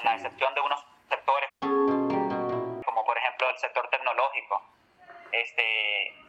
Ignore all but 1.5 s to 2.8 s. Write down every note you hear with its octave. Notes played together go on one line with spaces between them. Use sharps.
B3 C#4 G#4 A4
B2 F4
G3 A#3
B2 F#4
A#2 E4